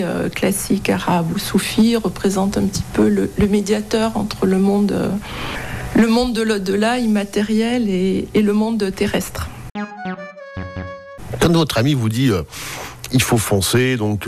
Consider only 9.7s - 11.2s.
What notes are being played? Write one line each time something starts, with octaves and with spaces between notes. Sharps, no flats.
G#3 G#5
F#5
F#3
D5
D5
C#5
F#2
F#2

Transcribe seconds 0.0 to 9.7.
euh, classique arabe ou soufie, représente un petit peu le, médiateur entre le monde, le monde de l'au-delà immatériel et, et le monde terrestre.